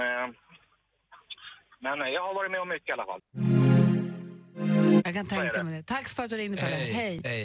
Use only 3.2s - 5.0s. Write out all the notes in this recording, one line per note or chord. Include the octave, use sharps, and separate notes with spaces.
C3 F3 G#3 F4
D#3 G#3 F4 C5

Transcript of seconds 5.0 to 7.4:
Jag kan tänka mig det. Tack för att du ringde, Pelle. Hej.